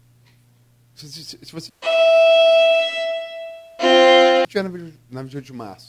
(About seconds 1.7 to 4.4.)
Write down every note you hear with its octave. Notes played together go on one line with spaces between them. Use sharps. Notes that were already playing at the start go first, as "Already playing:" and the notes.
E5
C4 F4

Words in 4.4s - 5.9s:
estiver na, na de Março,